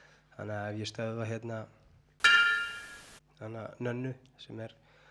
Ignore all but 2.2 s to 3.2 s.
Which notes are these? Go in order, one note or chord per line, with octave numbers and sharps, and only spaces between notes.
F6 G#6 A6 D7 F7 G7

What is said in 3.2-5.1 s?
nönnu sem er